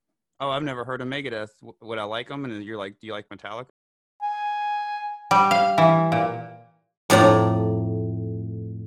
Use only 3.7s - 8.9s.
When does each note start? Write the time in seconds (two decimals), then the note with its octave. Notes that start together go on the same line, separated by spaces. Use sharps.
4.22 G#5
5.31 G3
5.51 F5
5.78 E3
6.12 A#2
7.10 F2 A2 D5 A#5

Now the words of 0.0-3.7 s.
oh i've never heard of megadeth. Would i like them and you're like do you like metallica?